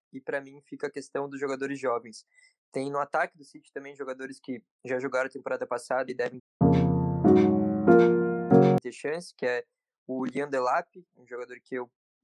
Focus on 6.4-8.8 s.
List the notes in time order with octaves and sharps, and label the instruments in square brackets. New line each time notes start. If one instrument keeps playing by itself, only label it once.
[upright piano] F2 C#3 F3 A#3
G#2 F#3 C#4 F#4
F3 A#3 F4 A#4
C#3 F#3 A#3